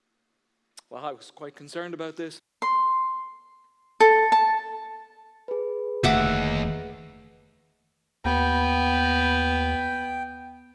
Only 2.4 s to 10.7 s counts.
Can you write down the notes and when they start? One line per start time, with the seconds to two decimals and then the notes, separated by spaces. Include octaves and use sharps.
2.62 C6
4.00 A4
4.32 A5
5.48 G#4 B4
6.04 F1 D#2 D3 A3 E5 F#5 D6
8.25 D#2 B3 G5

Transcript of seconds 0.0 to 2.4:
Well, I was quite concerned about this.